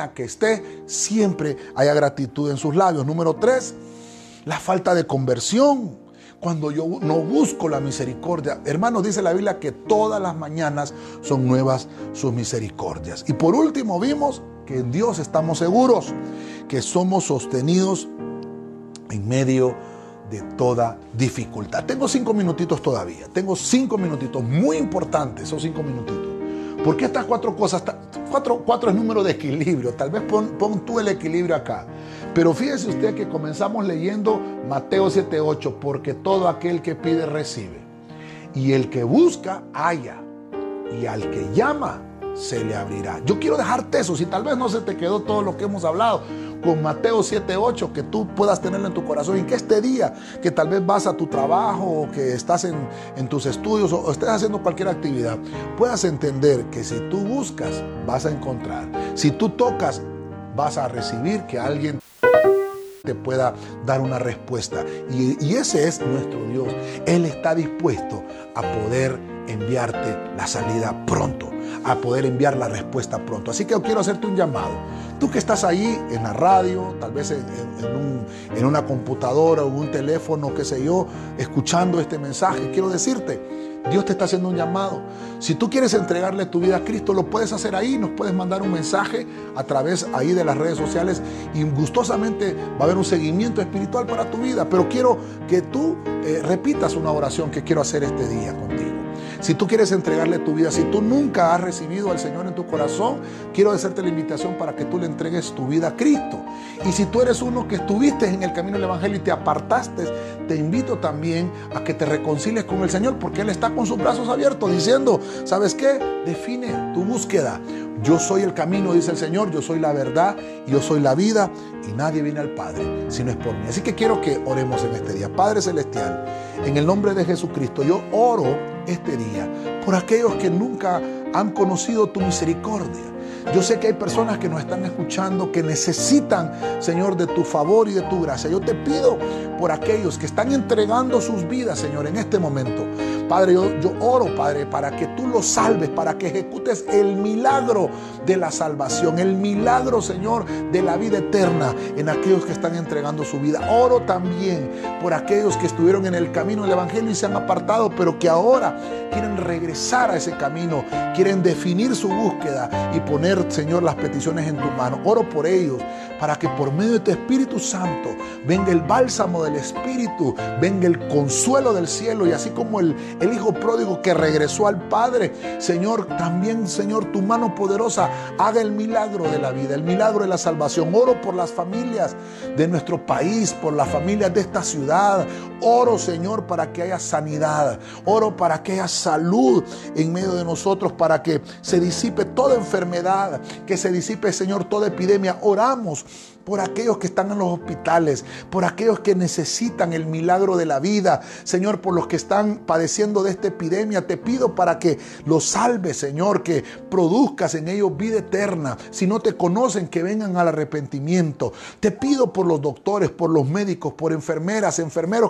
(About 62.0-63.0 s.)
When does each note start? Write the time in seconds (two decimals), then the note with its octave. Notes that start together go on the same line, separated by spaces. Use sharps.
62.23 B4
62.34 D#5
62.44 G4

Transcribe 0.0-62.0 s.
la que esté, siempre haya gratitud en sus labios. Número tres, la falta de conversión. Cuando yo no busco la misericordia. Hermanos, dice la Biblia que todas las mañanas son nuevas sus misericordias. Y por último vimos que en Dios estamos seguros, que somos sostenidos en medio de toda dificultad. Tengo cinco minutitos todavía. Tengo cinco minutitos muy importantes, esos cinco minutitos. Porque estas cuatro cosas, cuatro, cuatro es número de equilibrio. Tal vez pon, pon tú el equilibrio acá. Pero fíjese usted que comenzamos leyendo Mateo 7:8, porque todo aquel que pide recibe. Y el que busca, halla. Y al que llama, se le abrirá. Yo quiero dejarte eso, si tal vez no se te quedó todo lo que hemos hablado, con Mateo 7:8, que tú puedas tenerlo en tu corazón y que este día, que tal vez vas a tu trabajo o que estás en, en tus estudios o estés haciendo cualquier actividad, puedas entender que si tú buscas, vas a encontrar. Si tú tocas, vas a recibir que alguien